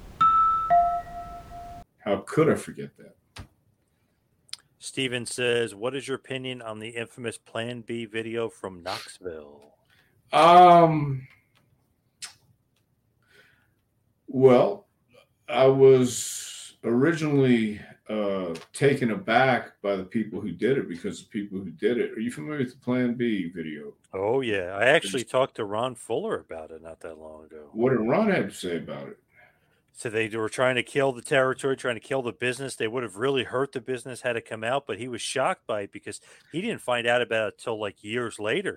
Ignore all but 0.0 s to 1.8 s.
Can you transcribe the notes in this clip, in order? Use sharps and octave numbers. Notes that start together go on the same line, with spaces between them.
E6
F5